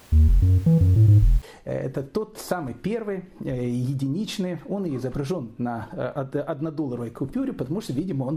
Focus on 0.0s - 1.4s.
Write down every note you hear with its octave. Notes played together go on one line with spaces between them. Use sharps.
D#2
F1
F#2
E3
F#2
A2
G#2
E1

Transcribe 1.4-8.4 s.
Это тот самый первый, единичный, он и изображен на однодолларовой купюре, потому что, видимо, он